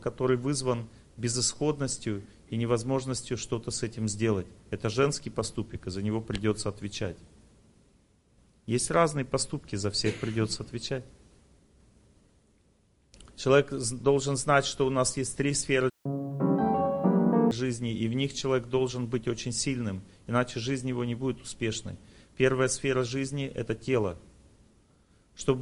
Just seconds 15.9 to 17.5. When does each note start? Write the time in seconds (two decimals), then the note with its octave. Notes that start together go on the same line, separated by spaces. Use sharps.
16.05 C#3
16.40 D#3 F3 G3 C4 C#4
16.58 E2 A3 G5
16.74 C#5
17.04 E3 F#3 G3 A#3 B3 D4
17.33 A#3 A4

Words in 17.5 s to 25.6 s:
жизни, и в них человек должен быть очень сильным, иначе жизнь его не будет успешной. Первая сфера жизни– это тело. Чтобы